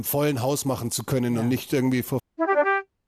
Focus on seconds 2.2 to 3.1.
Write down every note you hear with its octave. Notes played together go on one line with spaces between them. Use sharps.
E4
G4
D4
G4